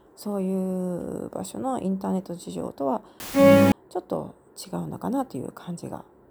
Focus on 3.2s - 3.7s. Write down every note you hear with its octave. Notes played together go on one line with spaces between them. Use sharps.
G#2 E3 G3 C#4